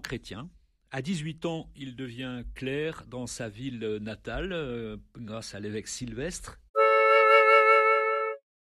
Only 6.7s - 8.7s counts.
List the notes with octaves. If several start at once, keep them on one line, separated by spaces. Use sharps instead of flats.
A4 C#5 E6